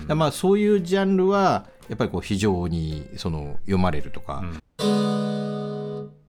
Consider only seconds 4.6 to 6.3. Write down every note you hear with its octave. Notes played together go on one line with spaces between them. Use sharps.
D3 G#3 B3 B4